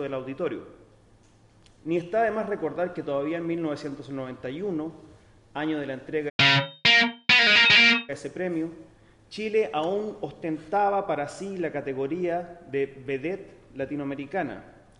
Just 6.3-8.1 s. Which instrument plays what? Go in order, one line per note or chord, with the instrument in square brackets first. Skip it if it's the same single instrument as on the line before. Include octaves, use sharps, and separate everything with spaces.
[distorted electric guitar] C#3
A#3
B3
A#3
G#3
A#3
G#3
A#3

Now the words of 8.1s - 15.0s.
de ese premio, Chile aún ostentaba para sí la categoría de vedette latinoamericana,